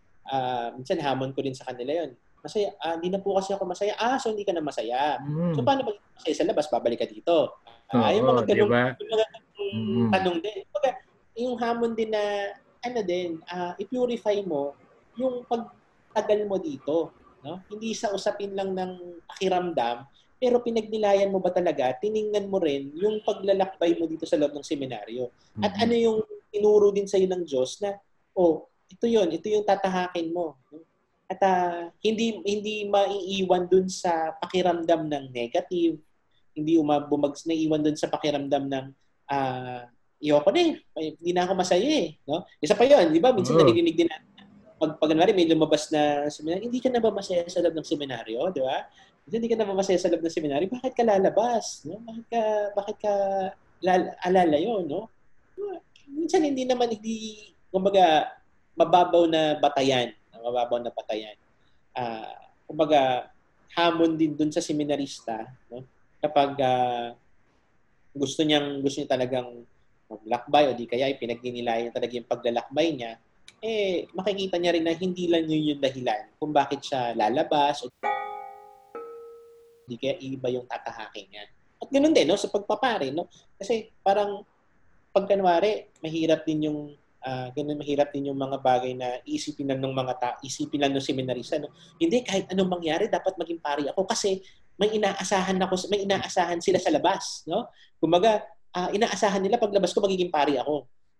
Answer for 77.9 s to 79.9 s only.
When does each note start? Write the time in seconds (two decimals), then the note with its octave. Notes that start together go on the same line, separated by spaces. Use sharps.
78.03 G#4 C5 F5 G5 G#5 D#6
78.95 A#4